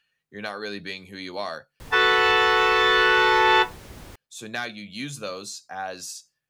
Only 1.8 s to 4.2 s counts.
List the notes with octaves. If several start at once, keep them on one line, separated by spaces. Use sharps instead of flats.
F#4 A4 B4 A5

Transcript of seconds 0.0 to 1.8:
you're not really being who you are.